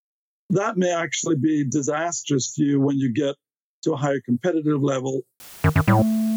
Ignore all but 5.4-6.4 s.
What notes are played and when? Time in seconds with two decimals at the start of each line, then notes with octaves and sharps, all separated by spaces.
5.64 F#2 D#3
5.76 F#2 D#3
5.88 A2 G3
5.99 A3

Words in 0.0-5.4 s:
that may actually be disastrous to you when you get to a higher competitive level